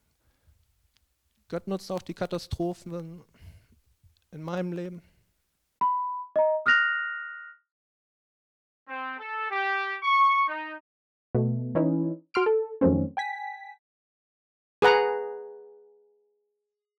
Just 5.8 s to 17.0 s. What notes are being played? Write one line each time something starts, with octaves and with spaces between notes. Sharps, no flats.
B5
D#5 A#5
D#6 F6 F#6 A#6 F7
C4
A4
G4
C#6
D#4
B2 A3
E3 C#4 D#4 E4
F#4 C6 F6 D7
A4
F2 D#3 F#3 A3 C4 C#4
G5 G#5 B6
G#4 B4 F#5 A#5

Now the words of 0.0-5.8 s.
Gott nutzt auch die Katastrophen in meinem Leben,